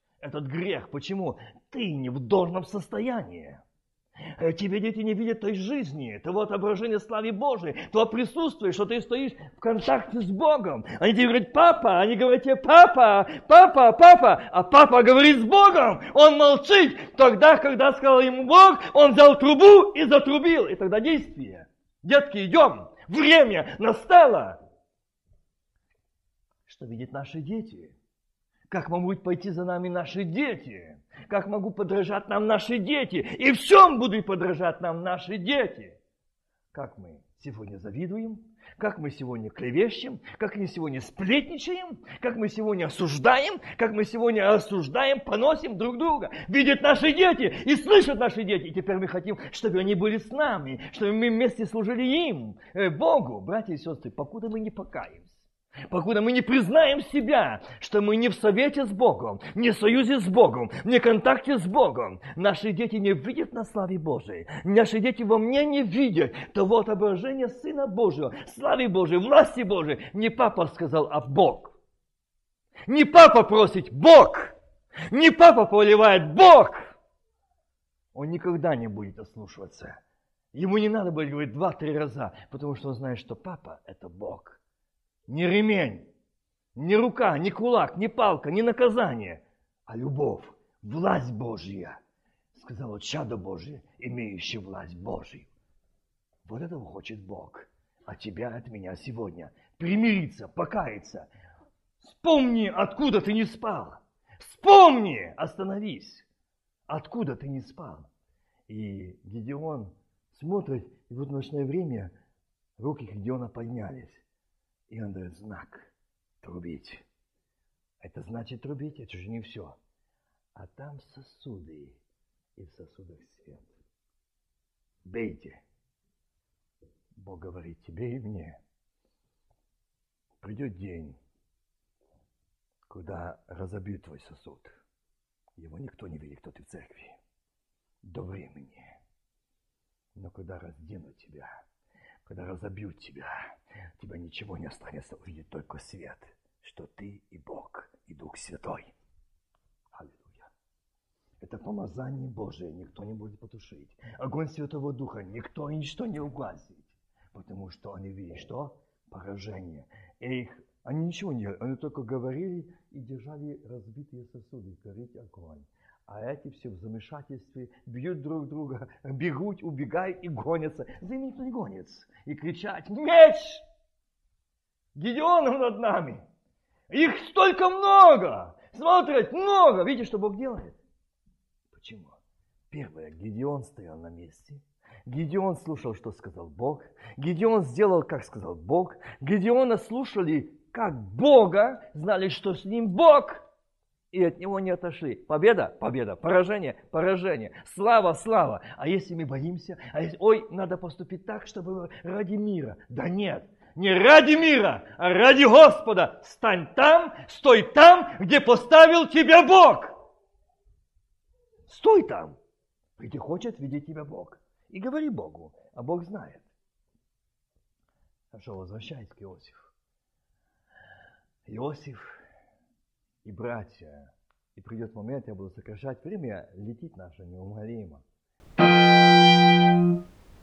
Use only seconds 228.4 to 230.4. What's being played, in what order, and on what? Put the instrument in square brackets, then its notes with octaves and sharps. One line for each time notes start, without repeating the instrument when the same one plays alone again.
[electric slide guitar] F3 F4 D#5 [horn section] B4 G5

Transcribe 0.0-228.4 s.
этот грех. Почему? Ты не в должном состоянии. Э, тебе дети не видят той жизни, того отображения славы Божией, того присутствия, что ты стоишь в контакте с Богом. Они тебе говорят, папа, они говорят тебе, папа, папа, папа, а папа говорит с Богом. Он молчит. Тогда, когда сказал ему Бог, он взял трубу и затрубил. И тогда действие. Детки, идем. Время настало что видят наши дети. Как могут пойти за нами наши дети? Как могут подражать нам наши дети? И в чем будут подражать нам наши дети? Как мы сегодня завидуем? Как мы сегодня клевещем? Как мы сегодня сплетничаем? Как мы сегодня осуждаем? Как мы сегодня осуждаем, поносим друг друга? Видят наши дети и слышат наши дети. И теперь мы хотим, чтобы они были с нами, чтобы мы вместе служили им, э, Богу. Братья и сестры, покуда мы не покаемся, Покуда мы не признаем себя, что мы не в совете с Богом, не в союзе с Богом, не в контакте с Богом, наши дети не видят на славе Божией, наши дети во мне не видят того отображения Сына Божьего, славы Божией, власти Божией. Не папа сказал, а Бог. Не папа просит, Бог. Не папа поливает, Бог. Он никогда не будет ослушиваться. Ему не надо будет говорить два-три раза, потому что он знает, что папа– это Бог не ремень, не рука, не кулак, не палка, не наказание, а любовь, власть Божья. Сказал чадо Божие, имеющее власть Божию. Вот этого хочет Бог. А тебя от меня сегодня примириться, покаяться. Вспомни, откуда ты не спал. Вспомни, остановись. Откуда ты не спал? И Гедеон смотрит, и вот в ночное время руки Гедеона поднялись. И он дает знак трубить. Это значит трубить, это же не все. А там сосуды, и в сосудах свет. Бейте. Бог говорит тебе и мне. Придет день, когда разобьют твой сосуд. Его никто не видит, кто ты в церкви. До времени. Но когда разденут тебя, когда разобьют тебя, тебя ничего не останется, увидеть только свет, что ты и Бог, и Дух Святой. Аллилуйя. Это помазание Божие никто не будет потушить. Огонь Святого Духа никто и ничто не угасит. Потому что они видят, что? Поражение. Их, они ничего не делали, они только говорили и держали разбитые сосуды, гореть огонь. А эти все в замешательстве, бьют друг друга, бегут, убегают и гонятся. За ними никто не гонится. И кричать «Меч!» Гедеон над нами. Их столько много. Смотрят, много. Видите, что Бог делает? Почему? Первое, Гедеон стоял на месте. Гедеон слушал, что сказал Бог. Гедеон сделал, как сказал Бог. Гедеона слушали, как Бога, знали, что с ним Бог, и от него не отошли. Победа, победа, поражение, поражение, слава, слава. А если мы боимся, а если, ой, надо поступить так, чтобы ради мира. Да нет, не ради мира, а ради Господа. Стань там, стой там, где поставил тебя Бог. Стой там, где хочет видеть тебя Бог. И говори Богу, а Бог знает. Хорошо, возвращаясь к Иосифу. Иосиф и братья. И придет момент, я буду сокращать время, летит наше неумолимо.